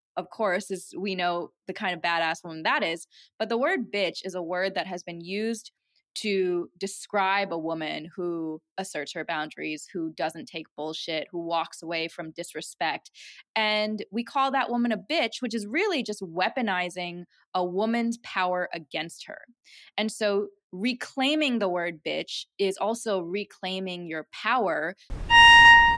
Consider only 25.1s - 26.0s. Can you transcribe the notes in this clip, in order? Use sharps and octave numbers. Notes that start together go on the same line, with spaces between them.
A#5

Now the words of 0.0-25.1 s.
of course is we know the kind of badass woman that is but the word bitch is a word that has been used to describe a woman who asserts her boundaries, who doesn't take bullshit, who walks away from disrespect. And we call that woman a bitch, which is really just weaponizing a woman's power against her. And so reclaiming the word bitch is also reclaiming your power